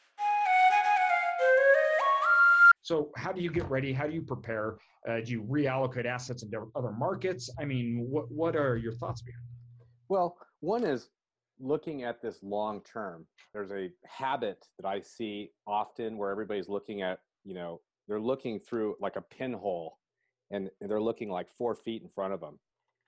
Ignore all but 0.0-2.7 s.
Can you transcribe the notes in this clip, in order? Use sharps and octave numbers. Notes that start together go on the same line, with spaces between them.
G#5
F#5
G#5
G#5
F#5
F5
C5
C#5
D#5
C#6
F6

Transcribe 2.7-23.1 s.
So, how do you get ready? How do you prepare? Uh, do you reallocate assets into other markets? I mean, what what are your thoughts behind? Well, one is looking at this long term. There's a habit that I see often where everybody's looking at you know they're looking through like a pinhole and they're looking like four feet in front of them.